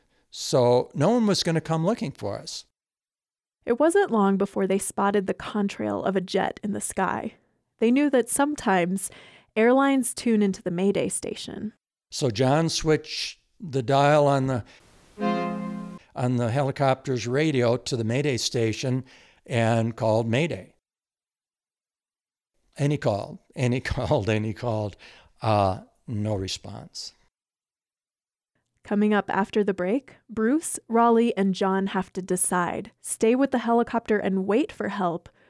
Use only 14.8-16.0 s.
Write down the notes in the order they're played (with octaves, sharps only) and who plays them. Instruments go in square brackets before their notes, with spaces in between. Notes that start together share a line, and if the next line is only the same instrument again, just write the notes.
[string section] F3 G#3 C4 F4 C5